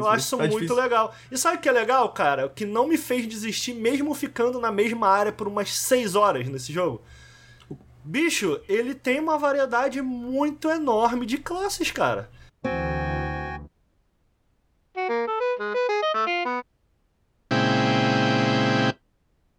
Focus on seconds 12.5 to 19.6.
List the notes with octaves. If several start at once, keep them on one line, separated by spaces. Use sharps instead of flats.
D2 E3 C4 F#4 G5 G#5
F#4
A#3
A4
B4
G#3
B4
G#4
D#5
A3
F4
B3
A#2 C#3 G#3 C4 E4 G5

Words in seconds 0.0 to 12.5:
Eu acho isso tá muito difícil. legal. E sabe o que é legal, cara? O que não me fez desistir, mesmo ficando na mesma área por umas 6 horas nesse jogo. Bicho, ele tem uma variedade muito enorme de classes, cara.